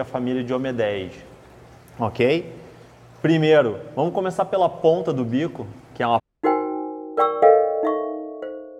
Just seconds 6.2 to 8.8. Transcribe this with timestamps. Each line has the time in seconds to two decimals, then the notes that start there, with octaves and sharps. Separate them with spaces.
6.43 D#4 F#4 A#4 C5 G5 G#5
7.17 A#4 D5 G5 C#6 E6
7.42 A4 A#4 C#5 D#5 F5 G5
7.83 D#4 E5 C#6
8.42 C5